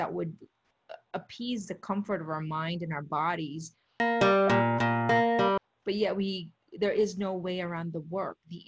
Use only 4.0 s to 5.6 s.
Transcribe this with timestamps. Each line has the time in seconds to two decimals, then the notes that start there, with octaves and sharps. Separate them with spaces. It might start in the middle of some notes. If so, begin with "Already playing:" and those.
Already playing: A#3
4.21 G3
4.49 A#2
4.80 A#2
5.09 A#3
5.39 G3